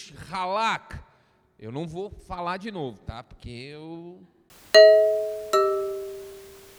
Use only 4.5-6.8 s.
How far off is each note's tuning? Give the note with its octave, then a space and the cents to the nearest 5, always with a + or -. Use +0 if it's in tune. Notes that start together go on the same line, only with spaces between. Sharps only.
G#4 +45 D#5 +45
G4 +0 D#5 +0 E6 +0